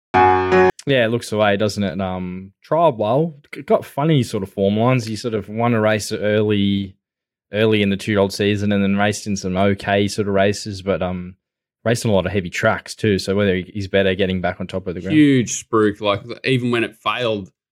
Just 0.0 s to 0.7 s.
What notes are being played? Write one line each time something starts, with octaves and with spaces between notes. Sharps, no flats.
F#2 F#4
F#3